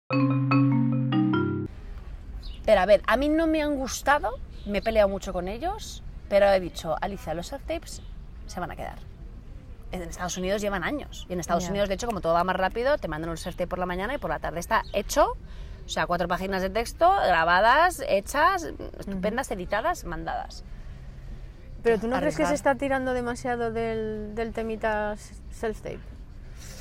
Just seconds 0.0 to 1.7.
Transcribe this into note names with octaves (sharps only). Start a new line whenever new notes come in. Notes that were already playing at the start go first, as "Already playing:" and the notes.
C3 C#4
C4
C3
C3 C#4
A#3
C3
G3 D#4
G2 F4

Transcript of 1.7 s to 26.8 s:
Pero a ver, a mí no me han gustado, me he peleado mucho con ellos, pero he dicho, Alicia, los self-tapes se van a quedar. En Estados Unidos llevan años. Y en Estados. Unidos, de hecho, como todo va más rápido, te mandan un self-tape por la mañana y por la tarde está hecho. O sea, cuatro páginas de texto, grabadas, hechas, estupendas, editadas, mandadas. Pero tú no crees que se está tirando demasiado del, del temita self-tape.